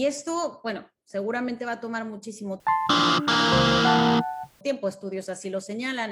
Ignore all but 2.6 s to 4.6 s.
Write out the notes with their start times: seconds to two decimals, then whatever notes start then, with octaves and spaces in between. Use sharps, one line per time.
2.67 A5 C6
2.90 E3 F3 D4
3.28 E3 A#3
3.52 C#2 C5
3.85 F#5 A5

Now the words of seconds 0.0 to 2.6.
esto, bueno, seguramente va a tomar muchísimo